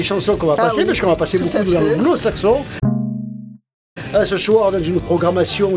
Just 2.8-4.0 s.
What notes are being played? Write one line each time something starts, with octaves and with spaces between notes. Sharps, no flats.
C3 G#3 A#3